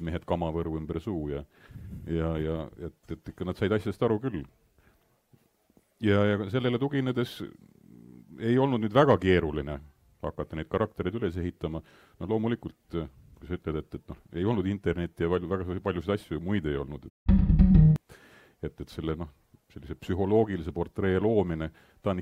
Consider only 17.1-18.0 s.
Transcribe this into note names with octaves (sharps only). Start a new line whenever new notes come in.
F#3
D#3
D#3
F#3
D#3